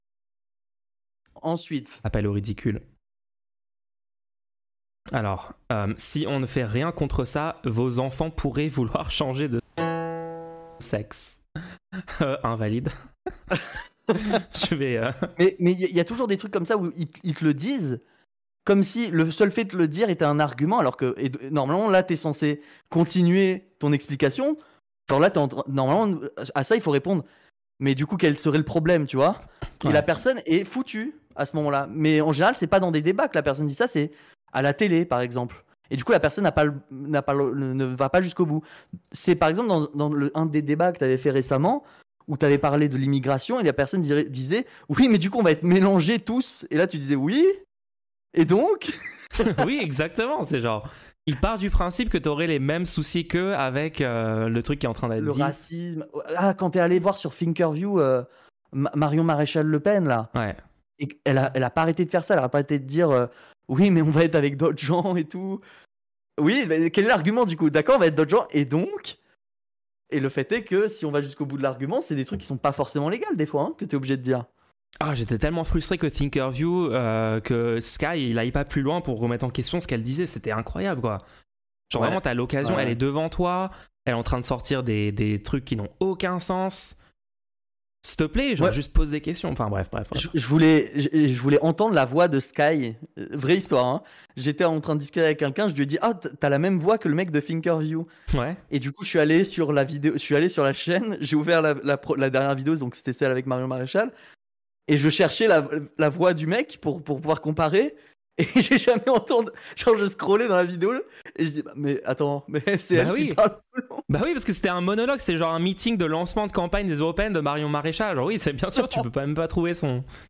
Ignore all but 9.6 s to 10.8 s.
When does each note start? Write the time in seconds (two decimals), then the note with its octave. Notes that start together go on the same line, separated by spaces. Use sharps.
9.77 E3 C#5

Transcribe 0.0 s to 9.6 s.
Ensuite. Appel au ridicule. Alors, euh, si on ne fait rien contre ça, vos enfants pourraient vouloir changer de